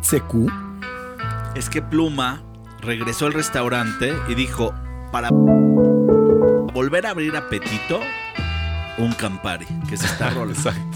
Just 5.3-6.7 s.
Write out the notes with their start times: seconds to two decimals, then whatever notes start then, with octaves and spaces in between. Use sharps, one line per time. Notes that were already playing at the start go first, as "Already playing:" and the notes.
Already playing: D3 A3 C4
5.47 E5
5.77 B4
6.09 A4
6.29 A4
6.42 B4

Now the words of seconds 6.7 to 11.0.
volver a abrir apetito, un Campari, que es esta rola.